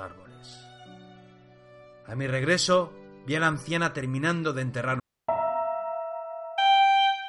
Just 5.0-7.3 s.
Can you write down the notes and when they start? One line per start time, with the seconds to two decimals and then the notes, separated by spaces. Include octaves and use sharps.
5.28 E5 F5 A#5
6.58 G5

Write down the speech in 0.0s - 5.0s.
árboles. A mi regreso vi a la anciana terminando de enterrar